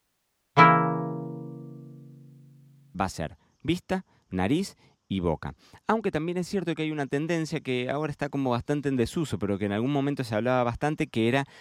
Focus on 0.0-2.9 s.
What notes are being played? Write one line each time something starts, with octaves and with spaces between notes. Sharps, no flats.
C#3 E3 A#3 E4 A#4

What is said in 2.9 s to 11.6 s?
va a ser vista, nariz y boca. Aunque también es cierto que hay una tendencia que ahora está como bastante en desuso, pero que en algún momento se hablaba bastante, que era